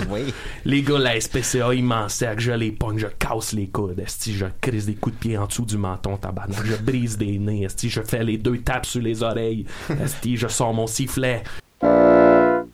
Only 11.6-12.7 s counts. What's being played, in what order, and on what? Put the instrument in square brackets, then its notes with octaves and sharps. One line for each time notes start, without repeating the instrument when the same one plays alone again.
[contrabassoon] A#1 [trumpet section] F4 B4 E5 [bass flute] D5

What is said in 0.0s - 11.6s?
Oui. Les gars, la SPCA, ils m'encerclent, je les pogne, je casse les coudes, esti, je crise des coups de pied en dessous du menton, tabarnak, je brise des nez, esti, je fais les deux tapes sur les oreilles, esti, je sors mon sifflet,